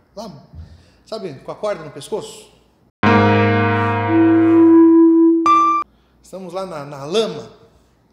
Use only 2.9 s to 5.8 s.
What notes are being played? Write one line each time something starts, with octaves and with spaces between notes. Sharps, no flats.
G#2 A#3
E4
D6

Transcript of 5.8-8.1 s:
estamos lá na, na lama.